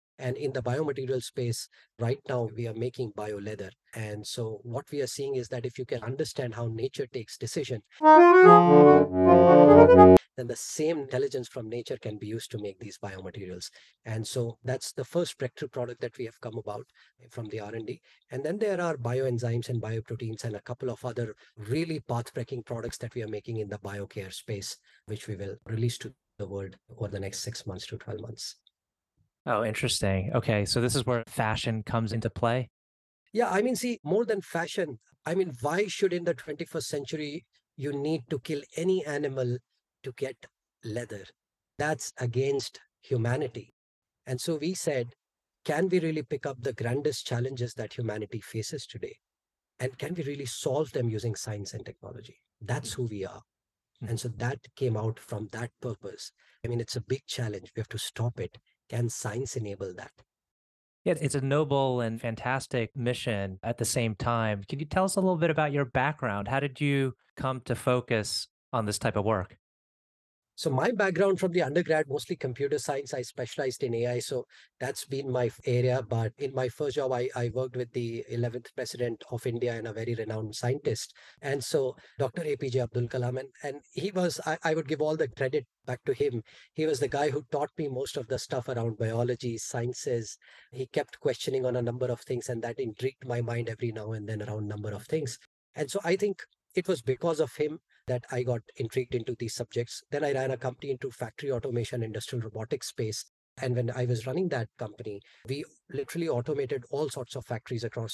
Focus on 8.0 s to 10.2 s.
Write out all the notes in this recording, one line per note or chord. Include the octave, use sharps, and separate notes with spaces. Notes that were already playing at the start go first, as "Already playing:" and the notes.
D#4
F4
F#4
F3 G#4
D3
F#2 F#4
F#2
F3 F4
D3 F#4
F#2 G#4
A#4
F#2 B4
G#4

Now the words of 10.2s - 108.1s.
then the same intelligence from nature can be used to make these biomaterials. And so that's the first breakthrough product that we have come about from the R&D. And then there are bioenzymes and bioproteins and a couple of other really path-breaking products that we are making in the biocare space, which we will release to the world over the next six months to 12 months. Oh, interesting. Okay. So this is where fashion comes into play. Yeah. I mean, see, more than fashion, I mean, why should in the 21st century you need to kill any animal to get leather? That's against humanity. And so we said, can we really pick up the grandest challenges that humanity faces today? And can we really solve them using science and technology? That's who we are. Mm-hmm. And so that came out from that purpose. I mean, it's a big challenge. We have to stop it can science enable that? Yeah, it's a noble and fantastic mission at the same time. Can you tell us a little bit about your background? How did you come to focus on this type of work? So my background from the undergrad, mostly computer science. I specialized in AI. So that's been my area. But in my first job, I, I worked with the 11th president of India and a very renowned scientist. And so Dr. APJ Abdul Kalam, and, and he was, I, I would give all the credit back to him. He was the guy who taught me most of the stuff around biology, sciences. He kept questioning on a number of things, and that intrigued my mind every now and then around number of things. And so I think it was because of him that I got intrigued into these subjects. Then I ran a company into factory automation, industrial robotics space. And when I was running that company, we literally automated all sorts of factories across